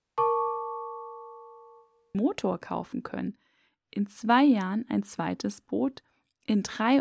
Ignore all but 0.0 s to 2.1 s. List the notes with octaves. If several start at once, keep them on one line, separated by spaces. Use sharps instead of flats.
A#4 A5 C#6 D6